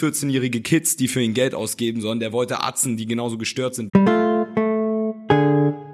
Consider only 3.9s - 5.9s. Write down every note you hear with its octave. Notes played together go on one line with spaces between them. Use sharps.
G3
A3 F4
A3
D3 G#4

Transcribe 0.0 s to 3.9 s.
14-jährige Kids, die für ihn Geld ausgeben, sondern der wollte Arzten, die genauso gestört sind